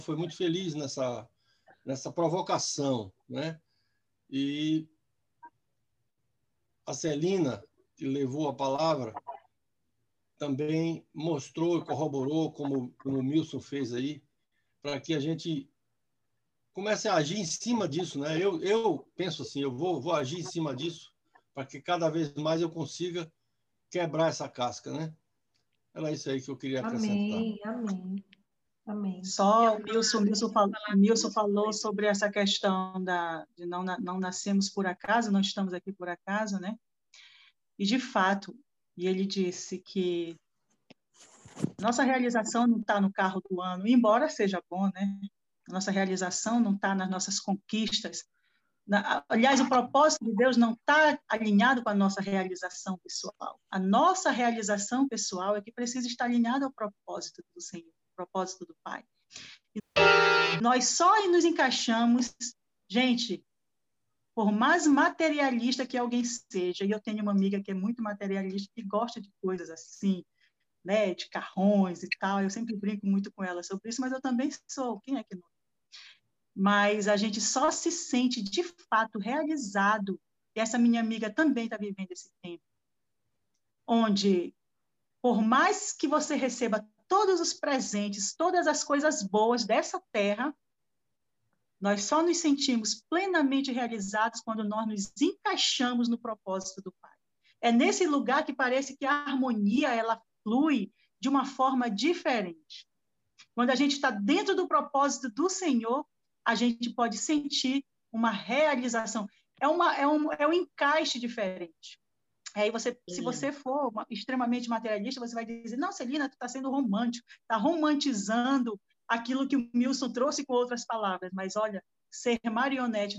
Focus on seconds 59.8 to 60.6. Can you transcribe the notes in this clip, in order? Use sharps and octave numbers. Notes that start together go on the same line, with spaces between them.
E3 G4 G#4 A#4 D5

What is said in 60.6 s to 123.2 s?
nós só nos encaixamos, gente, por mais materialista que alguém seja, e eu tenho uma amiga que é muito materialista, que gosta de coisas assim, né, de carrões e tal, eu sempre brinco muito com ela sobre isso, mas eu também sou, quem é que não? Mas a gente só se sente de fato realizado, e essa minha amiga também está vivendo esse tempo, onde, por mais que você receba todos os presentes, todas as coisas boas dessa terra, nós só nos sentimos plenamente realizados quando nós nos encaixamos no propósito do Pai. É nesse lugar que parece que a harmonia ela flui de uma forma diferente. Quando a gente está dentro do propósito do Senhor, a gente pode sentir uma realização. É, uma, é, um, é um encaixe diferente. Aí você, se você for extremamente materialista, você vai dizer, não, Celina, tu está sendo romântico, está romantizando aquilo que o Milson trouxe com outras palavras. Mas olha, ser marionete